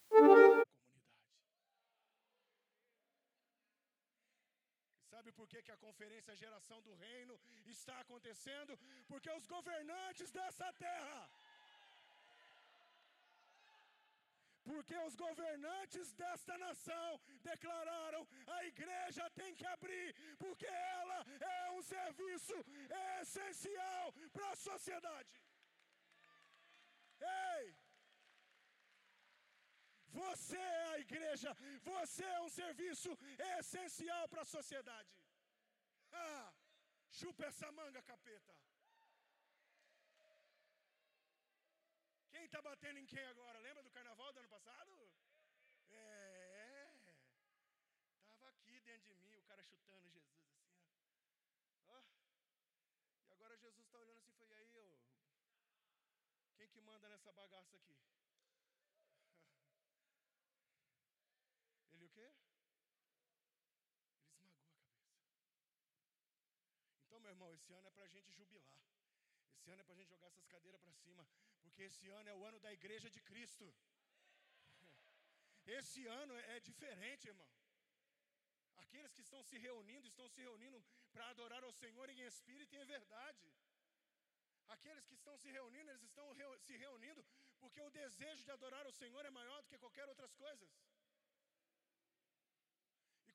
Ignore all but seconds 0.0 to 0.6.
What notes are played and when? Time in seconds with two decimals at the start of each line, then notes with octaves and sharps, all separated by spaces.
0.14 A4
0.20 D4
0.27 G4
0.33 A#4